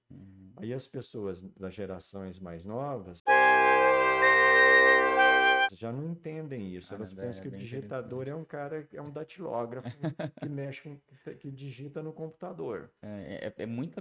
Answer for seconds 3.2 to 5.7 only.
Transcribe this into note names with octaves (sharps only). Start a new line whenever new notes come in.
C2 G4 C5 G#5
A#6
G5